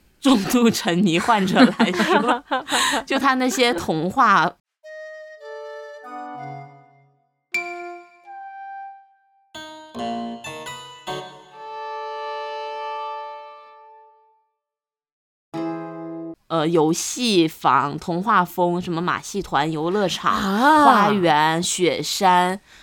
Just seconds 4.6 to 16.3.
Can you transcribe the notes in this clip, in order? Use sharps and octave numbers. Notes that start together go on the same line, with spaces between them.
D#5
A4 D5
B3 D4 F#5 D#6
C#3 F5
F4 D7
G5
D#4
A#1 A#2
D#3 A5
B4 B5 D#6
D3 F#3 D#4
A4 D5
E3 G#4 C5